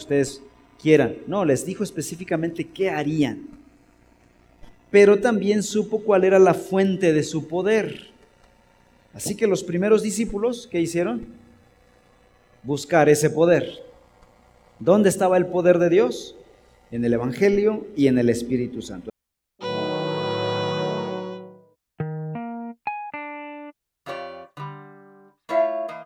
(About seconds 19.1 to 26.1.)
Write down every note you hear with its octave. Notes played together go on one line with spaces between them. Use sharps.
A2 D#3 F#3 B4
D#3
A#3
G#5
D4
F2 F4 G4 C#5 D5
D3 G3
A3 E4 F4 C#5 E5 F5
E3 A#3 D#5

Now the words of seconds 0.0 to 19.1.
ustedes quieran. No, les dijo específicamente qué harían. Pero también supo cuál era la fuente de su poder. Así que los primeros discípulos, ¿qué hicieron? Buscar ese poder. ¿Dónde estaba el poder de Dios? En el Evangelio y en el Espíritu Santo.